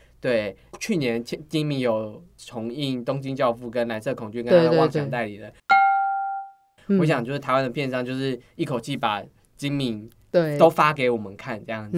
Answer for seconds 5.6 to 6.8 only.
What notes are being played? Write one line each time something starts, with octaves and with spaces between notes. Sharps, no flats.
G5 F6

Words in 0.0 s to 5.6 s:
对，去年千金敏有重映《东京教父》跟《蓝色恐惧》跟他的妄想代理人。